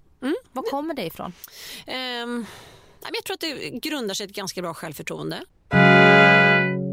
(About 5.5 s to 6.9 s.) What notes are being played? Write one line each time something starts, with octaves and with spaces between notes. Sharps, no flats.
C#3 F#3 G#3 B4 F5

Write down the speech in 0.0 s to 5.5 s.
Mm. Var kommer det ifrån? Um, jag tror att det grundar sig i ett ganska bra självförtroende.